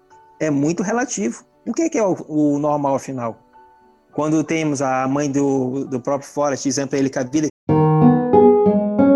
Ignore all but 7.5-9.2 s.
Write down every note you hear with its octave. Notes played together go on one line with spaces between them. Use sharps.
D#3
B3
G#4
G#3
C#4